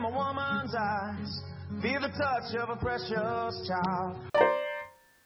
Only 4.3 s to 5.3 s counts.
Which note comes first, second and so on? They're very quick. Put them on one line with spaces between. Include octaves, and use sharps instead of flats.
D5 A#5 C5